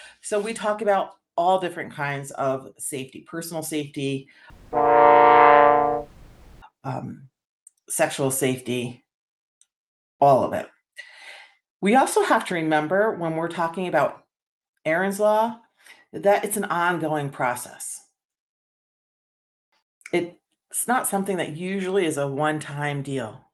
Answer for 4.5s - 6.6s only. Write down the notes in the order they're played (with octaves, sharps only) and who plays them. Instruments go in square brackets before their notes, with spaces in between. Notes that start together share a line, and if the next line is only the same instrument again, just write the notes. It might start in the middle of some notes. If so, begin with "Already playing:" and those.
[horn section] A#2 D3